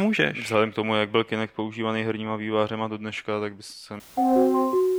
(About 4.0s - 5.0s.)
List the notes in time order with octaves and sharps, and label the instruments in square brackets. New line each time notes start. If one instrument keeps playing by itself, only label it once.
[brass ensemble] C4 [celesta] F#5
[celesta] F#4
C6
F#4